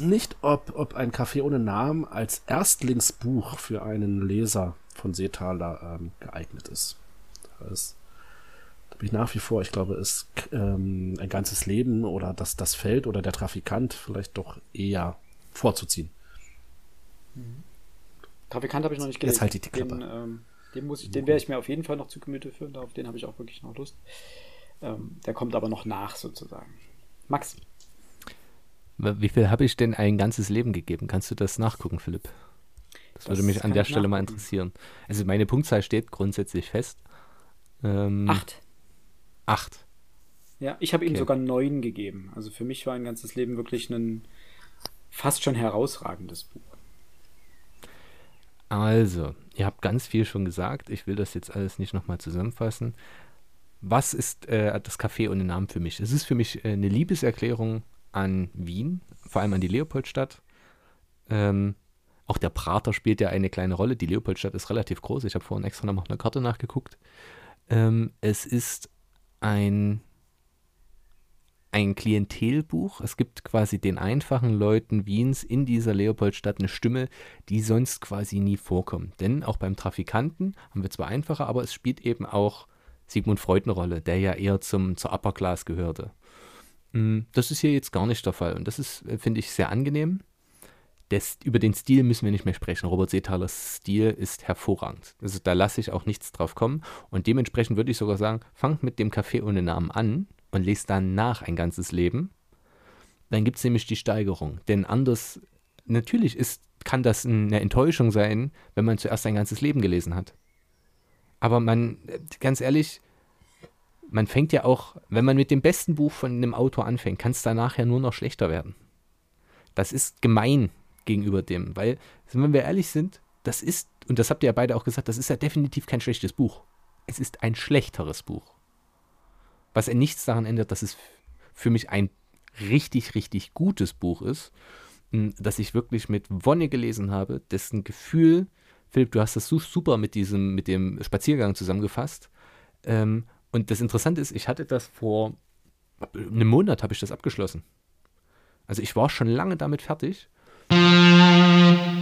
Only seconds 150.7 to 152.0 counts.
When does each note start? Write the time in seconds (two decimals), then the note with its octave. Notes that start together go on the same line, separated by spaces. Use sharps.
150.71 F3